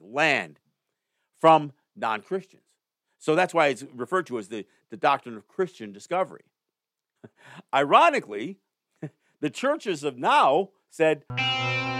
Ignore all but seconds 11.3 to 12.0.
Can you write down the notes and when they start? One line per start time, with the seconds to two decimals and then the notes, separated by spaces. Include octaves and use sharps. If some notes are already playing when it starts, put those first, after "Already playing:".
Already playing: B2
11.39 C4
11.61 B2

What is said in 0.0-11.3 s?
land from non Christians. So that's why it's referred to as the, the doctrine of Christian discovery. Ironically, the churches of now said,